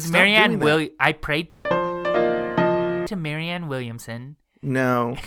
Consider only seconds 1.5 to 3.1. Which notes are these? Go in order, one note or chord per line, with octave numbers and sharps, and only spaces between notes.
D5
F3 C5
D5
A#3 F4 D#5
F3 D#5